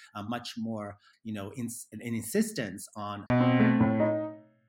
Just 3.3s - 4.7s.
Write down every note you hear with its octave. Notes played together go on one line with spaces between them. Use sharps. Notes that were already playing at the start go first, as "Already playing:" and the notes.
Already playing: B2
C4
A3
A2
D#4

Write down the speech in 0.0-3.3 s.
a much more, you know, an insistence on